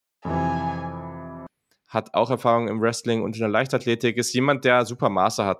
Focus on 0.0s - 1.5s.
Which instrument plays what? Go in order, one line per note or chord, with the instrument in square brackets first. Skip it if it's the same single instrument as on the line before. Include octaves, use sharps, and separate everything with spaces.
[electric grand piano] F2 C3 E3 [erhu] G#5